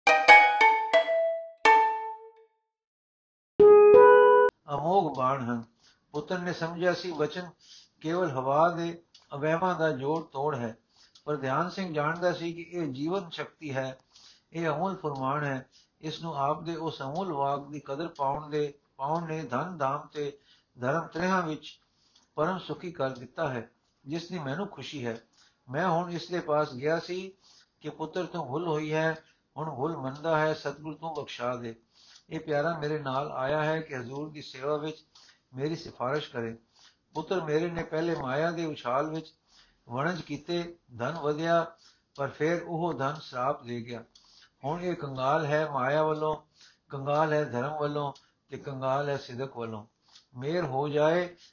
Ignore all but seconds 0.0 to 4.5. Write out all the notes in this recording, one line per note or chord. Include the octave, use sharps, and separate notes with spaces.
D#5 G5
D#5 F#5 G#5
A4
E5
A4
G#4
B4